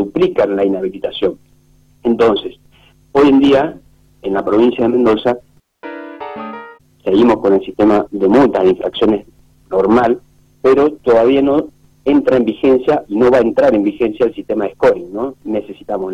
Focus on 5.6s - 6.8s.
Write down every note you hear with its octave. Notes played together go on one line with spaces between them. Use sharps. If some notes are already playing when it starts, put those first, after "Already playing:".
D4 E4 A#4 B4
G#4 A4 D5 F#5 A5 A#5
A3 D4 C#5 G5 D#6
A#4